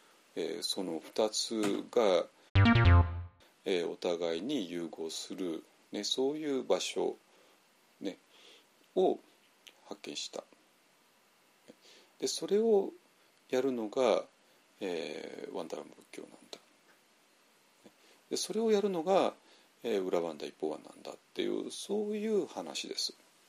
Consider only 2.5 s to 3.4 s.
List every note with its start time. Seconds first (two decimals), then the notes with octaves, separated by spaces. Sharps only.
2.55 G2
2.65 A#3
2.75 A#2
2.85 F2